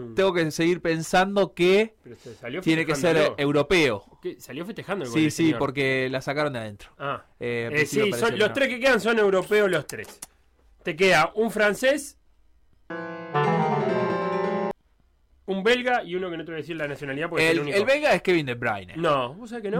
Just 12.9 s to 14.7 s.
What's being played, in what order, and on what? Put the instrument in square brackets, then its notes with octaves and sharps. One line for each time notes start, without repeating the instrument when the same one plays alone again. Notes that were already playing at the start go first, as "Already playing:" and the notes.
Already playing: [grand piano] E3 F3
[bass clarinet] D3 [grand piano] F#3
[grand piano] G#3
[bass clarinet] E3
[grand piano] A3
[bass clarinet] D#3
[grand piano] G#3
[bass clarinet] D3 [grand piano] G3
[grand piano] F#3
[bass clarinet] C3
[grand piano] F3
[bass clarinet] B2 [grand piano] G3
[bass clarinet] A#2 [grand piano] F3
[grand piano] F#3
G3
G#3